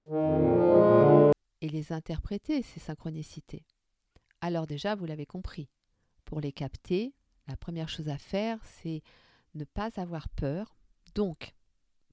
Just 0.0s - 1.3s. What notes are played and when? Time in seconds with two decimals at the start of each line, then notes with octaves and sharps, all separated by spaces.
0.09 D#3
0.23 F2
0.38 A#2
0.53 F3
0.67 A#2 G#3
0.83 A#2
0.97 D3